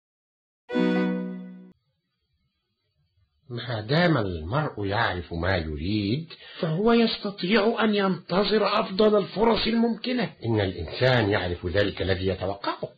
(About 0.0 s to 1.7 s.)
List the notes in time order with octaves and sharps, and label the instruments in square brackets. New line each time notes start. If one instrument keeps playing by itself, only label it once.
[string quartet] F#3 B3 D#4 F#4 B4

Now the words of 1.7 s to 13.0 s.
ما دام المرء يعرف ما يريد فهو يستطيع أن ينتظر أفضل الفرص الممكنة. إن الإنسان يعرف ذلك الذي يتوقعه.